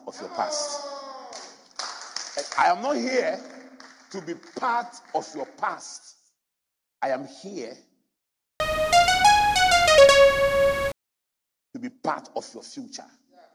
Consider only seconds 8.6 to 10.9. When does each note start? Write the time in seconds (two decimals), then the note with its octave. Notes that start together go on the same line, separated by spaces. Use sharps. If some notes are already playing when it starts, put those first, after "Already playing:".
Already playing: D#5
8.93 F5
9.08 F#5
9.24 G#5
9.56 F#5
9.71 F5
9.88 D#5
9.98 C#5
10.09 C#5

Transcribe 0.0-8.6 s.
of your past. I am not here to be part of your past. I am here